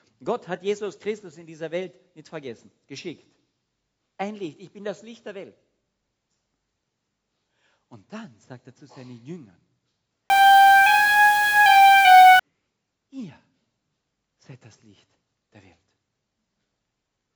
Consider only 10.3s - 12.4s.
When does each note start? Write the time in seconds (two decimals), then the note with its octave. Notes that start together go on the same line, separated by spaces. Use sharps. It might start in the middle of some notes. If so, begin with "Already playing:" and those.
Already playing: G5
10.86 G#5
11.66 G5
12.05 F#5